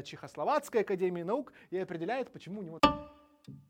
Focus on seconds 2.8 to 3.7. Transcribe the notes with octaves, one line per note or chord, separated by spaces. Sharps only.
D4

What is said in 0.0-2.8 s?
Чехословацкой академии наук и определяет, почему у него